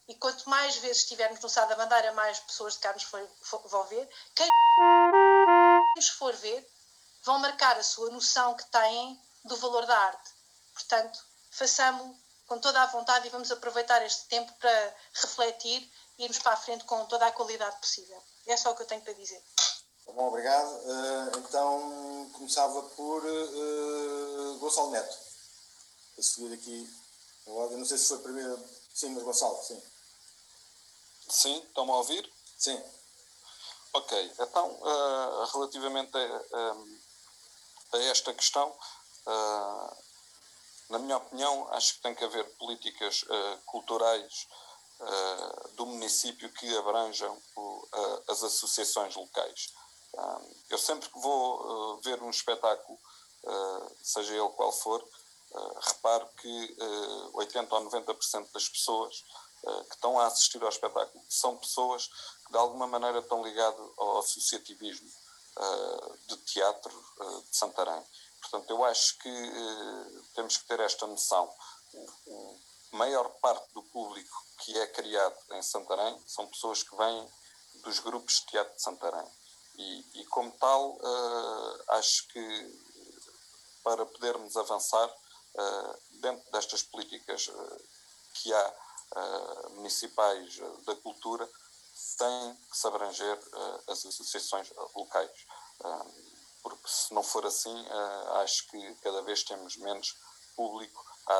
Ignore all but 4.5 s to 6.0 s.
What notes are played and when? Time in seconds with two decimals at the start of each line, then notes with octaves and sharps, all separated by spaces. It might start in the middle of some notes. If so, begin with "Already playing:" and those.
Already playing: A#5
4.78 F4
5.12 G4 A#5
5.46 F4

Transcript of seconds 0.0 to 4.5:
e quanto mais vezes estivermos no Sá da Bandeira, mais pessoas de cá nos for, for, vão ver, quem